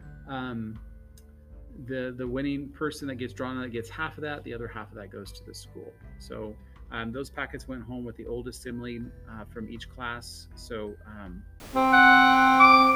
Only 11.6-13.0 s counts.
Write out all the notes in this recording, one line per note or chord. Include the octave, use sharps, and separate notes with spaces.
C4
F#5
D6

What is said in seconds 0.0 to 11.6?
um, the the winning person that gets drawn that gets half of that. The other half of that goes to the school. So, um, those packets went home with the oldest sibling uh, from each class. So, um,